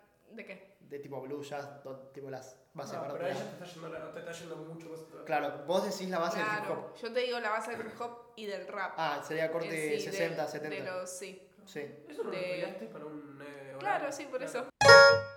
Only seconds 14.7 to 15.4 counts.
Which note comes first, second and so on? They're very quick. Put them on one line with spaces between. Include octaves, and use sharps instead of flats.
G#5 C#5 A#4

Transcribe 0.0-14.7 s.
¿De qué? de tipo blues, jazz, to- tipo las bases No, para pero ahí te está yendo, la- te está yendo mucho más. Claro, vos decís la base del hip hop. Claro, yo te digo la base del hip hop y del rap. Ah, sería corte Eh, sí, de- 60, 70. De los, sí. Sí. ¿Eso no lo de- estudiaste para un eh? Claro, sí, por eso.